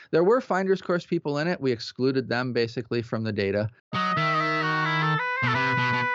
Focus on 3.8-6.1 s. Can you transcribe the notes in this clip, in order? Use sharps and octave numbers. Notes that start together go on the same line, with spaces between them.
F#3 D#5
D#3 E5
D#5
E5
F#4
E4
A4
B4
C5
B2 A4
C3 B4
B2
B2